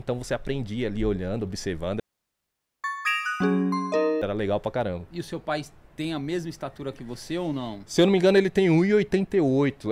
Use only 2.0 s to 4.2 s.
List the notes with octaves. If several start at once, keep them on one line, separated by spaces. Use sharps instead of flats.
C#6 A6
D#6 G#6 A#6 D7 E7 F7
D#6 F#6
F#3 C#4 G#4
C6
D#4 A#4 D#5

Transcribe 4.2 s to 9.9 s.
era legal pra caramba. E o seu pai tem a mesma estatura que você ou não? Se eu não me engano, ele tem 1,88.